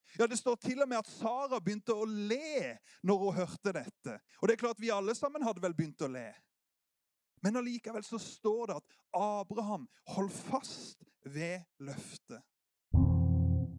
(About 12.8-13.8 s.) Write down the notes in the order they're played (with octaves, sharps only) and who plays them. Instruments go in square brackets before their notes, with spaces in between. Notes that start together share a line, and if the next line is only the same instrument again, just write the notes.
[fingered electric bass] F2 B2 E3 C4